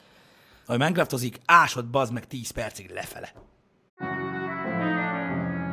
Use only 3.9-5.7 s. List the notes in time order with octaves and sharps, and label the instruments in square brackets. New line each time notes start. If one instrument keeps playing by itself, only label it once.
[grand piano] F#2 C#3 E3 [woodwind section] F#4
[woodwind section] F#4
F#4
E4
[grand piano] A2 F3 A3 C4 [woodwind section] E4
[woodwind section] D#4
D4
C#4
[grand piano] F2 C3 E3 G#3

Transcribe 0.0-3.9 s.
Ahogy Minecraftozik, ásod bazd meg 10 percig lefele.